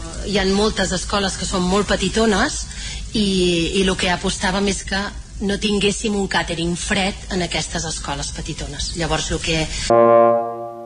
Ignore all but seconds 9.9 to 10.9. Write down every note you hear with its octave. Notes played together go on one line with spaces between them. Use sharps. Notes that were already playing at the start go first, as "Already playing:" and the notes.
Already playing: A#2